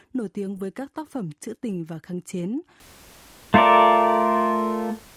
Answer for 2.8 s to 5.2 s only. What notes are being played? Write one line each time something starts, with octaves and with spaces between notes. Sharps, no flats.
A3 F4 A4 A#4 D5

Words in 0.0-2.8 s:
nổi tiếng với các tác phẩm trữ tình và kháng chiến